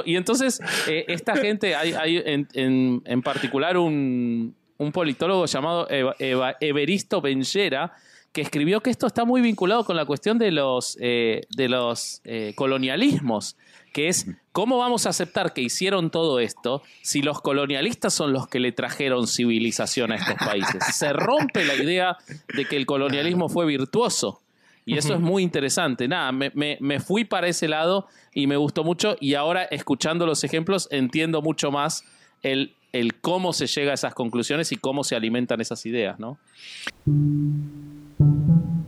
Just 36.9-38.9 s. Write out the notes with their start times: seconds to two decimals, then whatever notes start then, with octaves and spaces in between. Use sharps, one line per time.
37.07 D3
38.20 D3
38.48 E3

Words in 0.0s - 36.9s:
Y entonces, eh, esta gente, hay, hay en, en- en particular un, un politólogo llamado Eva- Eva- Everisto Benjera, que escribió que esto está muy vinculado con la cuestión de los, eh, de los eh, colonialismos, que es cómo vamos a aceptar que hicieron todo esto si los colonialistas son los que le trajeron civilización a estos países. Se rompe la idea de que el colonialismo fue virtuoso. Y eso es muy interesante. Nada, me, me- me fui para ese lado y me gustó mucho. Y ahora, escuchando los ejemplos, entiendo mucho más el, el cómo se llega a esas conclusiones y cómo se alimentan esas ideas, ¿no?